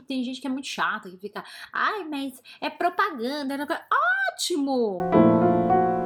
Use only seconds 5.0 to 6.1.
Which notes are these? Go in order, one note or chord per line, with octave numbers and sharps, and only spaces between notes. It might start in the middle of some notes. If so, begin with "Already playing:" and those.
Already playing: F3 F#4
A#2 F3 A3 E4
F4
F#4